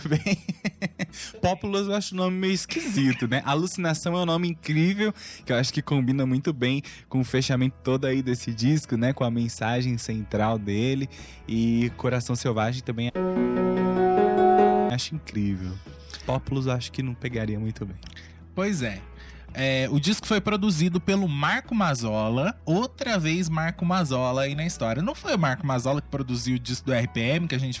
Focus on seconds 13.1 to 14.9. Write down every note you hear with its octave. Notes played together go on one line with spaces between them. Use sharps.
F#3
B2
F#3
F#3
F#4
G#3
F#4
G#3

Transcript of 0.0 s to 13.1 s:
bem. Populous eu acho o nome meio esquisito, né? Alucinação é um nome incrível, que eu acho que combina muito bem com o fechamento todo aí desse disco, né? Com a mensagem central dele. E Coração Selvagem também